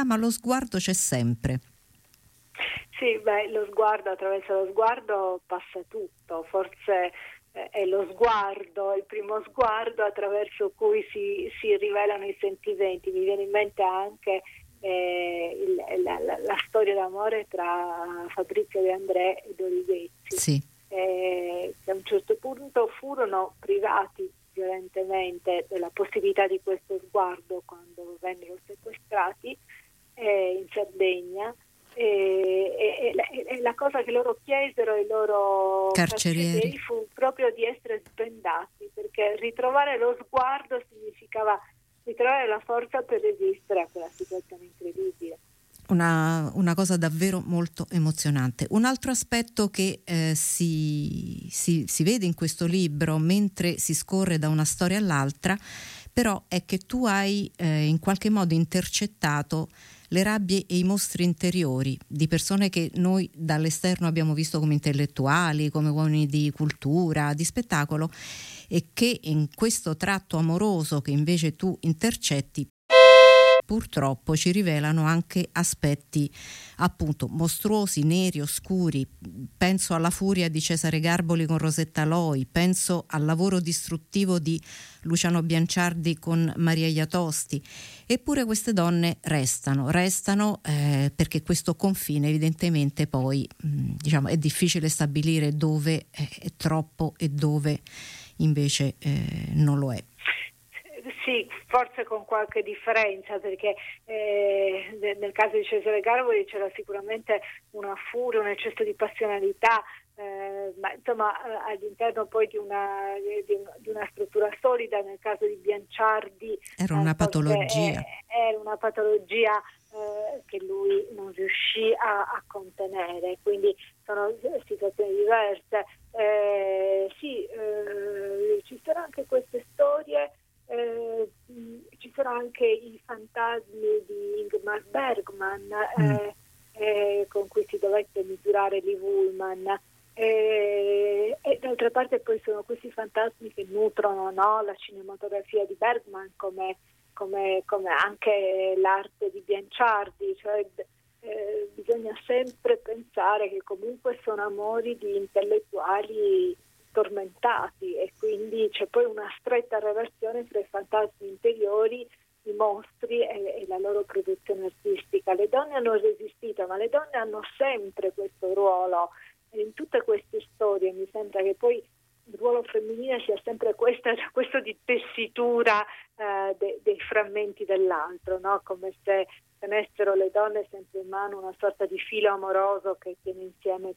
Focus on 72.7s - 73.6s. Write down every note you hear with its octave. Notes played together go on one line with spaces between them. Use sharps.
C5 E5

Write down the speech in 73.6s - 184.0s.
purtroppo ci rivelano anche aspetti appunto mostruosi, neri, oscuri. Penso alla furia di Cesare Garboli con Rosetta Loi, penso al lavoro distruttivo di Luciano Bianciardi con Maria Iatosti. Eppure queste donne restano, restano eh, perché questo confine evidentemente poi mh, diciamo, è difficile stabilire dove è, troppo e dove invece eh, non lo è. Sì, forse con qualche differenza perché eh, ne- nel caso di Cesare Garboli c'era sicuramente una furia, un eccesso di passionalità, eh, eh, ma insomma eh, all'interno poi di una, di, di una struttura solida, nel caso di Bianciardi Era eh, una forse patologia. è- Era una patologia eh, che lui non riuscì a, a contenere, quindi sono situazioni diverse. Eh, sì, eh, ci sono anche queste storie, eh, ci sono anche i fantasmi di Ingmar Bergman eh, eh, con cui si dovette misurare Lee Woolman. Eh, e d'altra parte poi sono questi fantasmi che nutrono no, la cinematografia di Bergman come, come- come anche l'arte di Bianciardi, cioè eh, bisogna sempre pensare che comunque sono amori di intellettuali tormentati e quindi c'è poi una stretta relazione tra i fantasmi interiori, i mostri e, e la loro produzione artistica. Le donne hanno resistito, ma le donne hanno sempre questo ruolo in tutte queste storie mi sembra che poi il ruolo femminile sia sempre questa, questo di tessitura eh, de- dei frammenti dell'altro, no? come se tenessero le donne sempre in mano una sorta di filo amoroso che tiene insieme